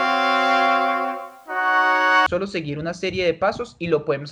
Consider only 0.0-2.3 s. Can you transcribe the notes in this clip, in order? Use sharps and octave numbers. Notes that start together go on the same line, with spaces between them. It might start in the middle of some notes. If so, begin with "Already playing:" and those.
Already playing: C4 F#4 C#5 F5
D#4 F#4 C#5 F#5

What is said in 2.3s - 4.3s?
solo seguir una serie de pasos y lo podemos